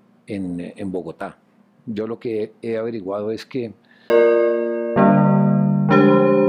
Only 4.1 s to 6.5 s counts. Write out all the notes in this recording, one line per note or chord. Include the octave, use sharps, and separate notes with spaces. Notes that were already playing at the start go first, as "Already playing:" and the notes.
Already playing: A#3 F4 A#4 D5
D3 G3 A#3 D4
F3 G#3 D4 G4 C5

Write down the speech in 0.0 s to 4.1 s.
en, en Bogotá. Yo lo que he, averiguado es que